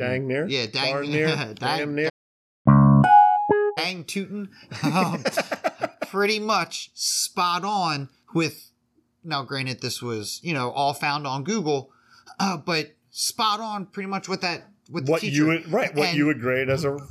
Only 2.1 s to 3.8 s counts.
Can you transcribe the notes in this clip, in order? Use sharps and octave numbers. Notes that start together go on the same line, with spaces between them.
C#2
F#5 G#5
G#4